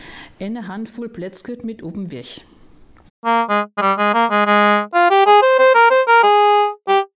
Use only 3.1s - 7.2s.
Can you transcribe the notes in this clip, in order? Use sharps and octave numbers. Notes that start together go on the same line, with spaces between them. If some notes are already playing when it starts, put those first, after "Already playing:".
A#3
G#3
G#3
G3
G#3
A#3
G#3
G#3
F4
G4
G#4
C5
C5
A#4
C5
A#4
G#4
G4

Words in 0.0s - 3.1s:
eine Handvoll Plätzket mit oben weg.